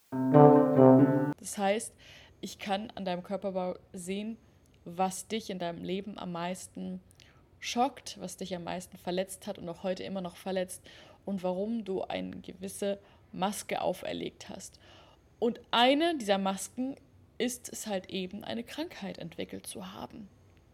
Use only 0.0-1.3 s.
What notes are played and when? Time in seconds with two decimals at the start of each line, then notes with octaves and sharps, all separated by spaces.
0.12 C3
0.33 D3 C4
0.56 C4
0.77 C3 C4
0.99 D3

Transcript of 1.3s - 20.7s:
Das heißt, ich kann an deinem Körperbau sehen, was dich in deinem Leben am meisten schockt, was dich am meisten verletzt hat und auch heute immer noch verletzt und warum du eine gewisse Maske auferlegt hast. Und eine dieser Masken ist es halt eben, eine Krankheit entwickelt zu haben.